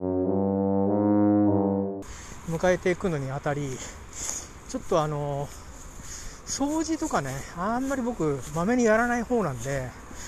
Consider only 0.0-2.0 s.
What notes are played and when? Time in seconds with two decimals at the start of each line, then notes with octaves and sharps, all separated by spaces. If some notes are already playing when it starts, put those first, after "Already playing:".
Already playing: F#2
0.25 G2
0.87 G#2
1.49 G2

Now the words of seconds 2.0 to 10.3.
う迎えていくのにあたりちょっとあの掃除とかねあんまり僕まめにやらない方なんで